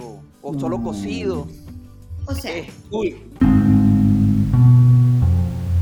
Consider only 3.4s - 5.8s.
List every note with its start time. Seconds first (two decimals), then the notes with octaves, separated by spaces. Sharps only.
3.41 G1 G#2 C4
4.53 B2
5.22 F2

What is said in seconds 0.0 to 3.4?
O, solo mm. cocido? O sea,